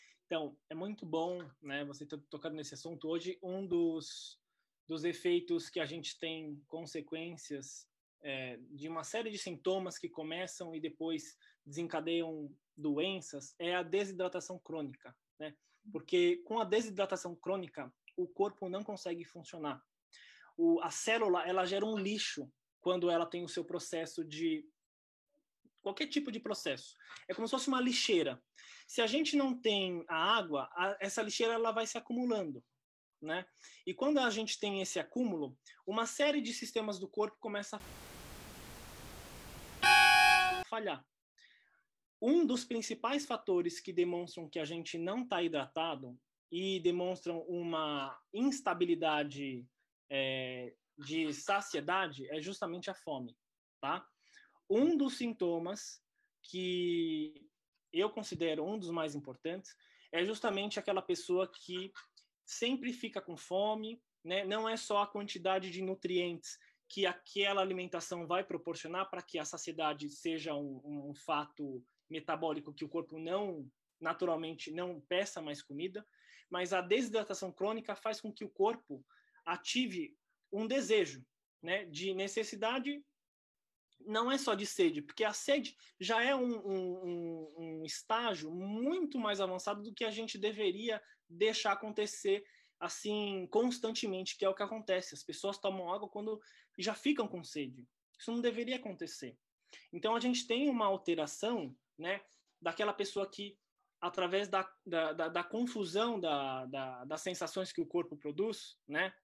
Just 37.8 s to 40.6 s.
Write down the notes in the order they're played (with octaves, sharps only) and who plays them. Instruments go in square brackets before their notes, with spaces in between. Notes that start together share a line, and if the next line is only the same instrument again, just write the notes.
[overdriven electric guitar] F#4 [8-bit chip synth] G5 G#5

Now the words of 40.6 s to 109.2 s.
falhar. Um dos principais fatores que demonstram que a gente não está hidratado e demonstram uma instabilidade é, de saciedade é justamente a fome, tá? Um dos sintomas que eu considero um dos mais importantes é justamente aquela pessoa que sempre fica com fome, né? Não é só a quantidade de nutrientes que aquela alimentação vai proporcionar para que a saciedade seja um, um fato metabólico que o corpo não naturalmente não peça mais comida, mas a desidratação crônica faz com que o corpo ative um desejo, né, de necessidade não é só de sede, porque a sede já é um, um, um, estágio muito mais avançado do que a gente deveria deixar acontecer assim constantemente, que é o que acontece. As pessoas tomam água quando já ficam com sede. Isso não deveria acontecer. Então a gente tem uma alteração, né, daquela pessoa que através da, da, da, da confusão da, da, das sensações que o corpo produz, né,